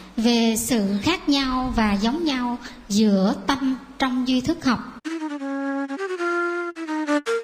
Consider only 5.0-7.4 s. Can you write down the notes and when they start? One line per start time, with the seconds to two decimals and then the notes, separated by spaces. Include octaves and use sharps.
5.05 D#4
5.09 E4
5.20 D#4
5.29 D4
5.39 C#4
5.89 C#4
5.98 G4
6.08 F#4
6.18 F4
6.76 E4
6.87 D#4
7.07 D4
7.26 A#4